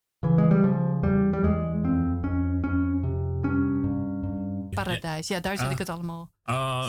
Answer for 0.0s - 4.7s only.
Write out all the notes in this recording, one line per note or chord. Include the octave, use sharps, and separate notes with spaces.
C#3 E3
G#3
G3
C#3 F3
E2 G3
G3
E2 G#3
F2 C4
F2 C#4
F2 C#4
C3
G2 C#4
G2
G2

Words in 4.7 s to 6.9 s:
Paradijs. Ja, daar zet Ah. ik het allemaal. Oh.